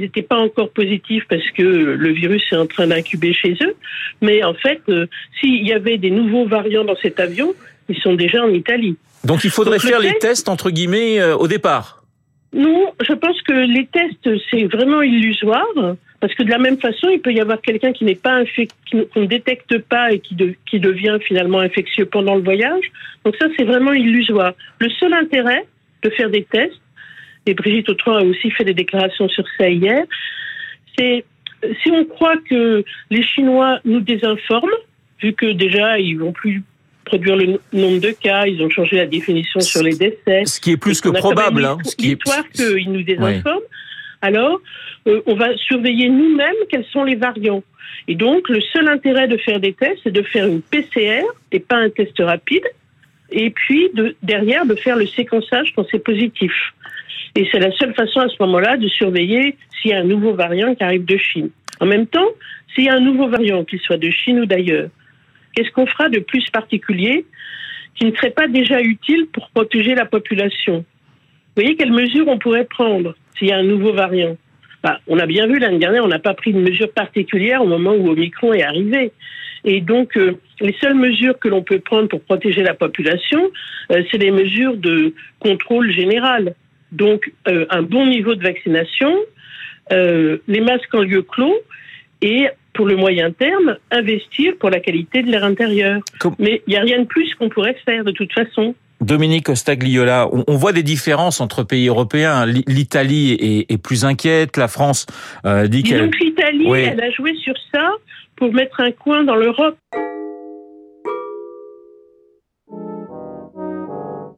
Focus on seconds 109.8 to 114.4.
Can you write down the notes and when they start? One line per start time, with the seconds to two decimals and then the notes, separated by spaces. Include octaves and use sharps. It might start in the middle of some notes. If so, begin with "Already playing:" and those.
109.93 D#4 G#4 B4 F5
111.05 F4 G#4 B4 D6
112.71 F3 G#3 D4 A4
113.08 E2 G2 B2 D#3
113.56 F#2 F#3 D#4
113.86 A1 G2 D3 F#3 G#4